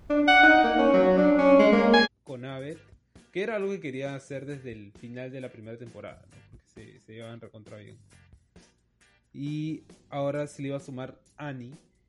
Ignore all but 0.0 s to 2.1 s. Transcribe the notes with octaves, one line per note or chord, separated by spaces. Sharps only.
D4
F#5
D#4
A#3
C#4
F#3
D4
C#4
G#3
A#3
G#5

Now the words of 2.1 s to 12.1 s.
con Abed, que era algo que quería hacer desde el final de la primera temporada, ¿no? Porque se, se llevaban recontra bien. Y ahora se le iba a sumar Annie.